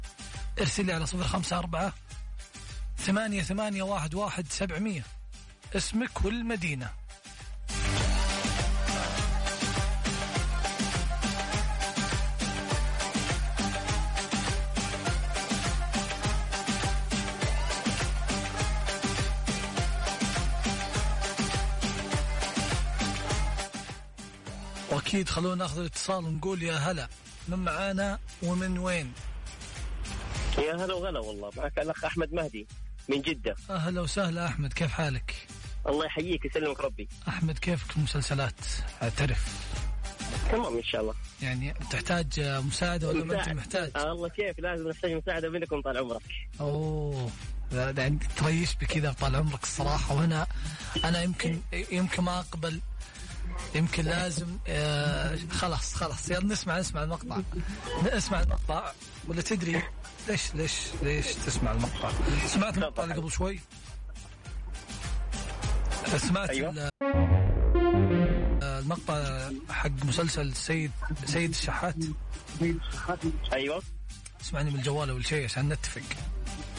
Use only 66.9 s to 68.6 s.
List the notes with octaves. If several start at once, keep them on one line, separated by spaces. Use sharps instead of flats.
C#4
E2
F#2
D#1
A1
F4
G2
F3
F1
A1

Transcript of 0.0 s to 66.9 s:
ارسل لي على صفر خمسة أربعة ثمانية ثمانية واحد واحد سبعمية. اسمك والمدينة وأكيد خلونا ناخذ الاتصال ونقول يا هلا من معانا ومن وين؟ يا هلا وغلا والله معك الأخ أحمد مهدي من جدة أهلا وسهلا أحمد كيف حالك؟ الله يحييك يسلمك ربي. أحمد كيفك المسلسلات؟ اعترف. تمام إن شاء الله. يعني تحتاج مساعدة ولا ما أنت محتاج؟ آه الله كيف؟ لازم نحتاج مساعدة منكم طال عمرك. أوه. يعني تريش بكذا طال عمرك الصراحة. وأنا أنا يمكن يمكن ما أقبل. يمكن لازم آه خلاص خلاص. يلا نسمع نسمع المقطع. نسمع المقطع. ولا تدري؟ ليش ليش ليش تسمع المقطع؟ سمعت المقطع اللي قبل شوي؟ سمعت أيوة.